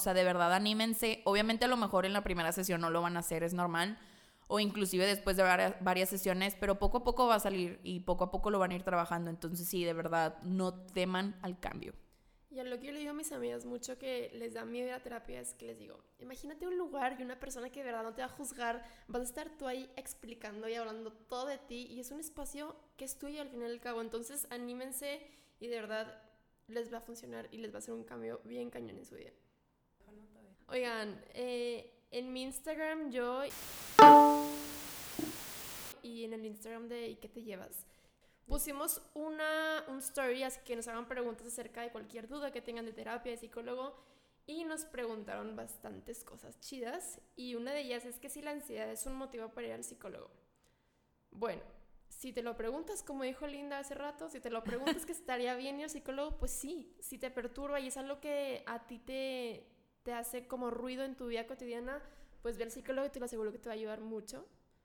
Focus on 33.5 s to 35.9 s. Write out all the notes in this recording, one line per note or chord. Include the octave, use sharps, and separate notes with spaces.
D4 A4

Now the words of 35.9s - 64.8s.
y en el Instagram de ¿Y qué te llevas? Pusimos una, un story así que nos hagan preguntas acerca de cualquier duda que tengan de terapia, de psicólogo y nos preguntaron bastantes cosas chidas y una de ellas es que si la ansiedad es un motivo para ir al psicólogo. Bueno, si te lo preguntas, como dijo Linda hace rato, si te lo preguntas que estaría bien ir al psicólogo, pues sí, si te perturba y es algo que a ti te, te hace como ruido en tu vida cotidiana, pues ve al psicólogo y te lo aseguro que te va a ayudar mucho.